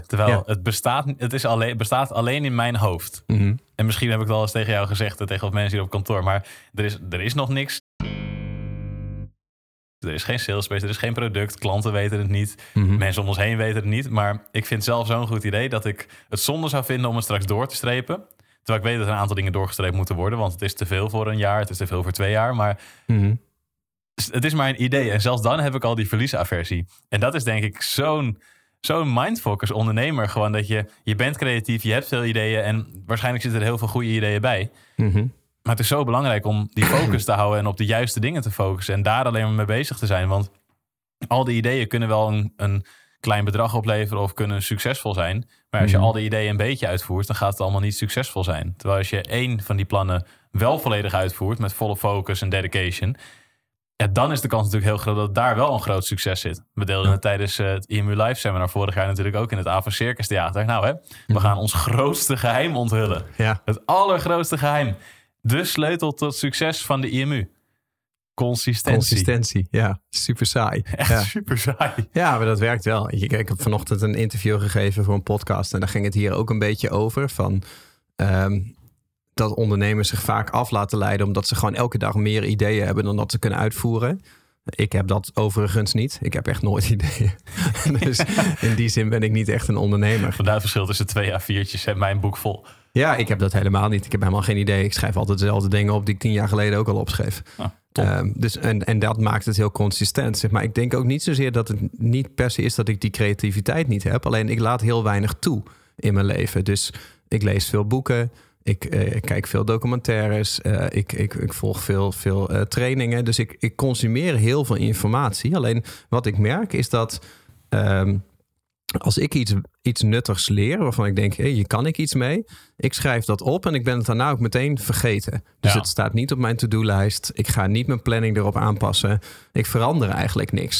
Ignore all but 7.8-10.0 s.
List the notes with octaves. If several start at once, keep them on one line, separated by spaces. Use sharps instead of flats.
G1 G#2